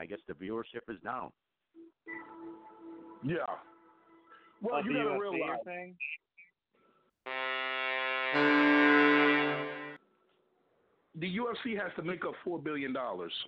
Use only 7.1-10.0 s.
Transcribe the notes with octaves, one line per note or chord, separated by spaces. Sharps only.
C3
D3